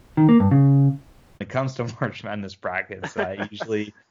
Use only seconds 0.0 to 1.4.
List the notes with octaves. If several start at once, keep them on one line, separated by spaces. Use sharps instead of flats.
D#3
A#3
G2
C#3